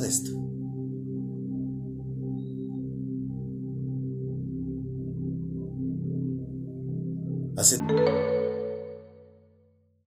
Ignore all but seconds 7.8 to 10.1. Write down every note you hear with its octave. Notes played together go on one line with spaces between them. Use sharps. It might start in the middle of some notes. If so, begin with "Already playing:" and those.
Already playing: F#2 D#3 A3 C#4
A4
B4
C#5